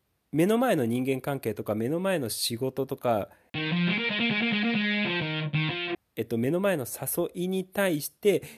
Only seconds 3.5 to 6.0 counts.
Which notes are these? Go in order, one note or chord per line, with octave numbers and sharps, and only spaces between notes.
D#3
F3
G#3
A#3
G#3
A#3
G#3
A#3
G#3
A#3
G#3
F3
D#3
D#3
F3